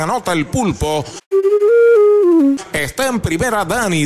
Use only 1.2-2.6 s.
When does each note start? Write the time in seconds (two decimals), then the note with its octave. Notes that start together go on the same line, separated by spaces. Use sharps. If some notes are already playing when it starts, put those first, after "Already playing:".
1.32 G4
1.43 G4
1.50 G#4
1.60 G#4
1.69 A#4
1.96 G#4
2.23 F4
2.32 E4
2.40 C#4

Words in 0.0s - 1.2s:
Anota el pulpo.